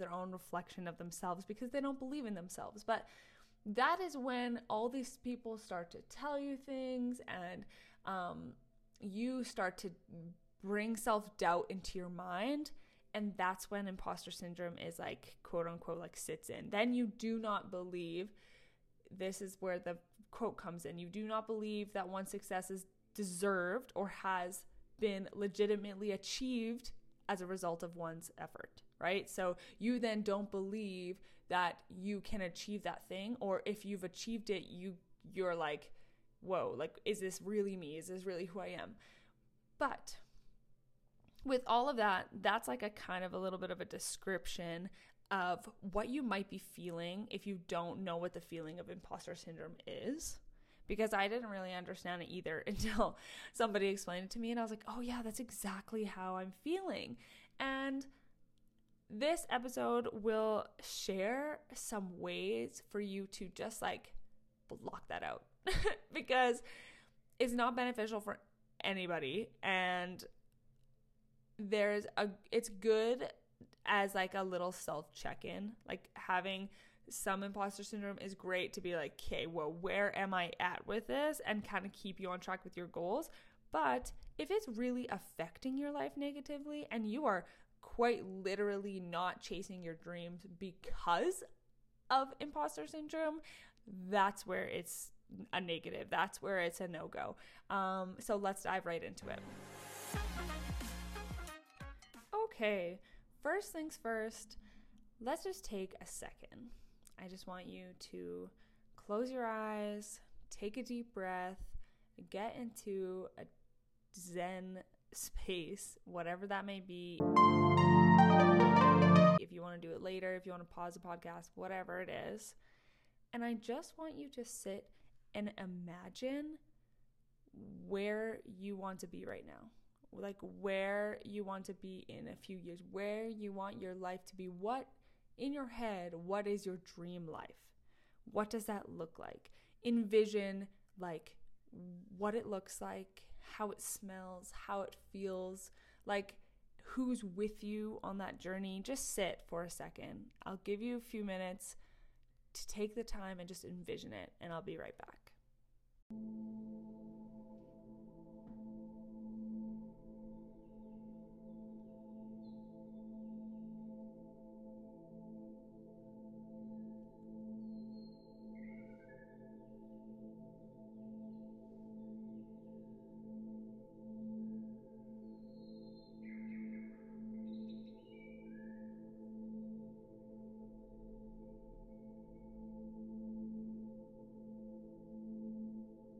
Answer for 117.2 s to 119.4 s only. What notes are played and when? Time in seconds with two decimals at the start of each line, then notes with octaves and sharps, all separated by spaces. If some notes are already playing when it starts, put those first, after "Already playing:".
Already playing: G2 D3 F3 A3
117.36 C6
117.77 A#5
118.18 G5
118.30 D#5
118.40 D5
118.60 A#4
118.76 D5
118.81 C5
119.02 D5
119.16 D#5